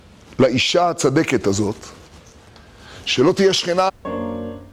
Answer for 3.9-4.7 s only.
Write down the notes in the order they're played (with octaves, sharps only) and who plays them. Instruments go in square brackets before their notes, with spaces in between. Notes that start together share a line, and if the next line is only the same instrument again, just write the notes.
[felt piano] F#2 [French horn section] A#3 [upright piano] D4 C5 C#5